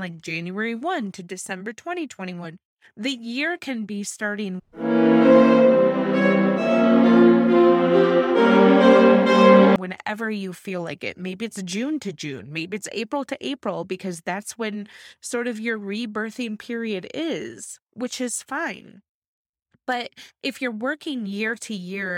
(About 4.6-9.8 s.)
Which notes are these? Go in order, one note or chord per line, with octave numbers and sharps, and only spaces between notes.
E3 A#3 C#4
C5
E3 G3 C4
C#5
F3 A#3 C#4 E5
F4
F3 C4 F4
G4
G3 A#3 C#4 A#4
C5
G3 A#3 C#4 C5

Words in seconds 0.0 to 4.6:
like january 1 to december 2021 the year can be starting